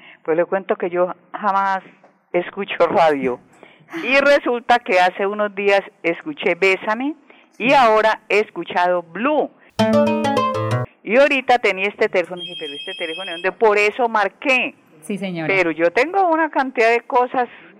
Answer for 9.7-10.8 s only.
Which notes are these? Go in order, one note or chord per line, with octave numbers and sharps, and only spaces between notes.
A3
D4
D#4
C#4
C5
A2
B2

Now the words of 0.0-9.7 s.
Pues le cuento que yo jamás escucho radio. Y resulta que hace unos días escuché Bésame y ahora he escuchado Blue